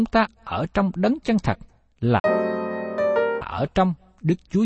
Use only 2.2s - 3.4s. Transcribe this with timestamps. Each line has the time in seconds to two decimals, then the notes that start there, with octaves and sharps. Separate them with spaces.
2.24 G2 F#3 A3 C4 D#5
2.98 D5
3.16 A#4